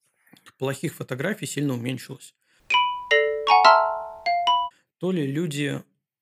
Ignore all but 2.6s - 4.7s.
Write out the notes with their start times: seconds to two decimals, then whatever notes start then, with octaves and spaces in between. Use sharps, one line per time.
2.70 B5 D7 D#7
3.11 A4 D5 A#6 C7 F7
3.47 F#5 G#5 A#5 C#6
3.65 E5 A5 A#5 C6 E6 F6
4.26 F5
4.47 B5